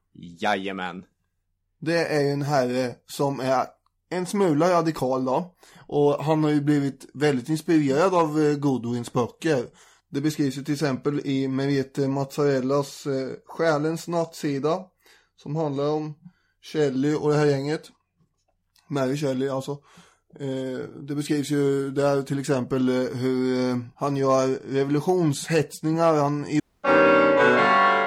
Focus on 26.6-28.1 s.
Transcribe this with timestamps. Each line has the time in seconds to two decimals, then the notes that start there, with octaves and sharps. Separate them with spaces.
26.85 G2 D#3 G3 B3 C#4
27.37 B2 D3
27.56 D3 G3 A3 F#4 C#5 F5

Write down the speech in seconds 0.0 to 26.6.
Jajamän. Det är ju en herre som är en smula radikal då. Och han har ju blivit väldigt inspirerad av eh, Godwins böcker. Det beskrivs ju till exempel i Merete eh, Mazzarellas eh, Själens nattsida. Som handlar om Shelley och det här gänget. Mary Shelley alltså. Eh, det beskrivs ju där till exempel eh, hur eh, han gör revolutionshetsningar han, i